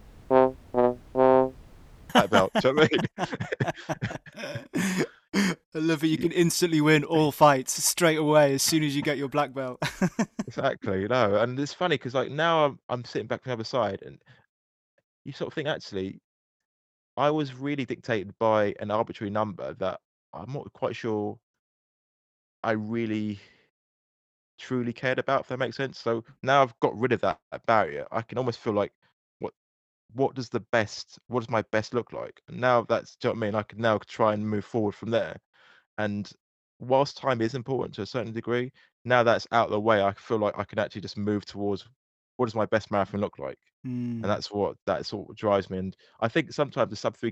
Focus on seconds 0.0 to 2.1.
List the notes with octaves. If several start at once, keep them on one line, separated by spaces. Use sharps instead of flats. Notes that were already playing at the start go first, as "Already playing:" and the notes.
C3
B2
C3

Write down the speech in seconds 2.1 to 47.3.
a black belt. do you know I mean? I love it. You can instantly win all fights straight away as soon as you get your black belt. exactly, you know, and it's funny because like now I'm I'm sitting back on the other side, and you sort of think actually, I was really dictated by an arbitrary number that I'm not quite sure I really truly cared about. If that makes sense. So now I've got rid of that, that barrier. I can almost feel like what does the best what does my best look like and now that's do you know what i mean i can now try and move forward from there and whilst time is important to a certain degree now that's out of the way i feel like i can actually just move towards what does my best marathon look like mm. and that's what that sort of drives me and i think sometimes the sub three